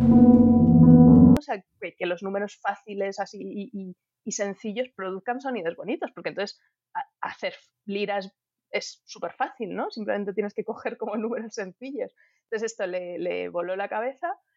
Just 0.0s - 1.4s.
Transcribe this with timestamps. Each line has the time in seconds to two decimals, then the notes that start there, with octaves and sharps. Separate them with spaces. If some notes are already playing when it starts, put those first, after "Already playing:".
Already playing: F#1 B3
0.11 B3
0.34 B3
0.59 E3
0.83 B3
1.07 F#2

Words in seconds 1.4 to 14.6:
O sea, que, los números fáciles así y, sencillos produzcan sonidos bonitos, porque entonces hacer liras es súper fácil, ¿no? Simplemente tienes que coger como números sencillos. Entonces esto le, voló la cabeza.